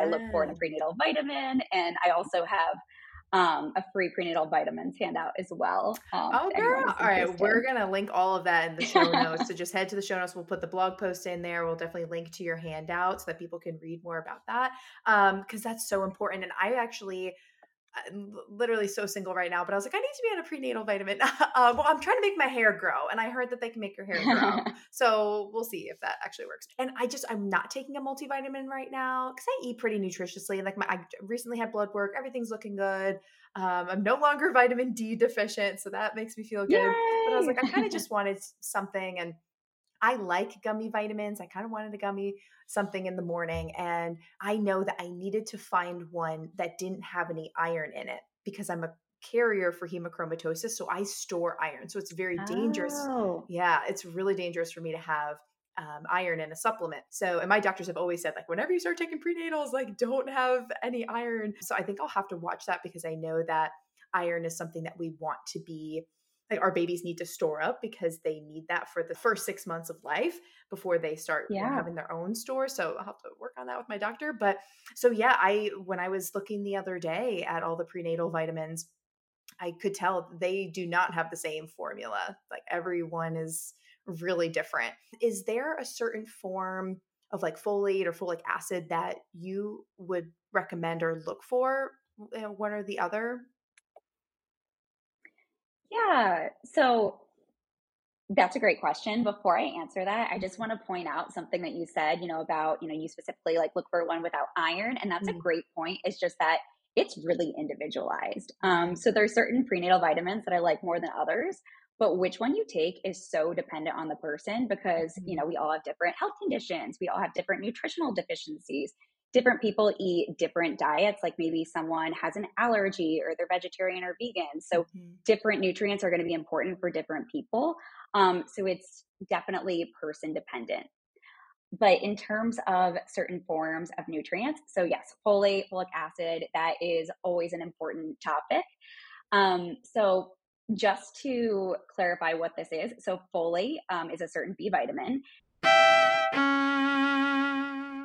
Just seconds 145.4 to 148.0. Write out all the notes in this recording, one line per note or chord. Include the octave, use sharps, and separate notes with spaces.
E5 G5
C#4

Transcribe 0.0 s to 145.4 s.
I look for in a prenatal vitamin. And I also have um, a free prenatal vitamins handout as well. Um, oh, girl. All right. We're going to link all of that in the show notes. so just head to the show notes. We'll put the blog post in there. We'll definitely link to your handout so that people can read more about that. Um, cause that's so important. And I actually, I'm literally so single right now, but I was like, I need to be on a prenatal vitamin. uh, well, I'm trying to make my hair grow, and I heard that they can make your hair grow. so we'll see if that actually works. And I just, I'm not taking a multivitamin right now because I eat pretty nutritiously. And like my, I recently had blood work, everything's looking good. Um, I'm no longer vitamin D deficient, so that makes me feel good. Yay! But I was like, I kind of just wanted something, and I like gummy vitamins. I kind of wanted a gummy something in the morning. And I know that I needed to find one that didn't have any iron in it because I'm a carrier for hemochromatosis. So I store iron. So it's very dangerous. Oh. Yeah, it's really dangerous for me to have um, iron in a supplement. So, and my doctors have always said, like, whenever you start taking prenatals, like, don't have any iron. So I think I'll have to watch that because I know that iron is something that we want to be our babies need to store up because they need that for the first six months of life before they start yeah. having their own store. So I'll have to work on that with my doctor. But so yeah, I when I was looking the other day at all the prenatal vitamins, I could tell they do not have the same formula. Like everyone is really different. Is there a certain form of like folate or folic acid that you would recommend or look for eh, one or the other yeah. So that's a great question. Before I answer that, I just want to point out something that you said, you know, about, you know, you specifically like look for one without iron. And that's mm-hmm. a great point. It's just that it's really individualized. Um, so there's certain prenatal vitamins that I like more than others, but which one you take is so dependent on the person because, you mm-hmm. know, we all have different health conditions. We all have different nutritional deficiencies different people eat different diets. Like maybe someone has an allergy or they're vegetarian or vegan. So mm-hmm. different nutrients are going to be important for different people. Um, so it's definitely person dependent. But in terms of certain forms of nutrients, so yes, folate, folic acid, that is always an important topic. Um, so just to clarify what this is, so folate um, is a certain B vitamin,